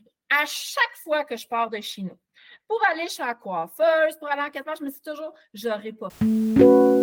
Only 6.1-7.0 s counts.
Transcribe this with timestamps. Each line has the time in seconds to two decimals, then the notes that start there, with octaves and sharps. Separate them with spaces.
6.21 A3
6.56 C#4 F#4 B4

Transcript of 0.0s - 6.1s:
À chaque fois que je pars de chez nous, pour aller chez la coiffeuse, pour aller en part, je me dis toujours, j'aurai pas